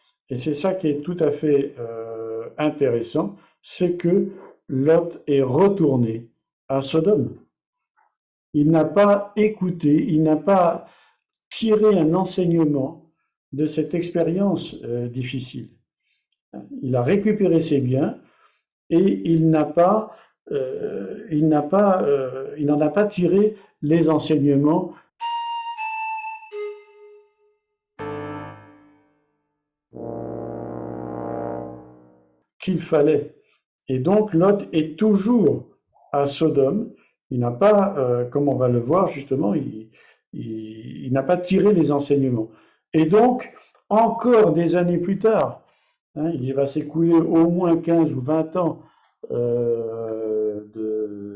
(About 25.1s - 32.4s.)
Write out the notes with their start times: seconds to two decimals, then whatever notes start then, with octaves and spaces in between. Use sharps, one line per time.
25.21 A#5
25.77 A5
26.52 G#4
27.99 G#1 D4 A4
29.94 B1 A#2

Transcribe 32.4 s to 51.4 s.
qu'il fallait. Et donc Lot est toujours à Sodome. Il n'a pas, comme on va le voir justement, il, n'a pas tiré les enseignements. Et donc, encore des années plus tard, hein, il va s'écouler au moins 15 ou 20 ans euh,